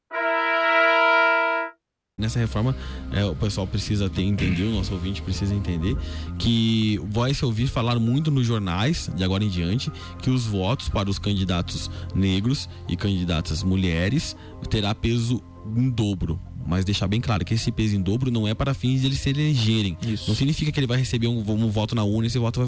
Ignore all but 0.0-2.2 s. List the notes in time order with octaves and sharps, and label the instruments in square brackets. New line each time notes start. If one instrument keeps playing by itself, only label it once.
[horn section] E4 A#4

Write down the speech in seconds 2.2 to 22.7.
nessa reforma, é, o pessoal precisa ter, entender, o nosso ouvinte precisa entender que vai se ouvir falar muito nos jornais, de agora em diante, que os votos para os candidatos negros e candidatas mulheres terá peso em dobro. Mas deixar bem claro que esse peso em dobro não é para fins de eles se elegerem. Isso. Não significa que ele vai receber um, um voto na urna e esse voto vai